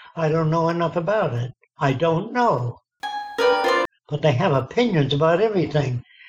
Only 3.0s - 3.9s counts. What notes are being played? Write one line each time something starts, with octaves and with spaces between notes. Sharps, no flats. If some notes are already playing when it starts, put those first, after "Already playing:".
G#5
A#4 B4 D5 G5
F4 C5 D5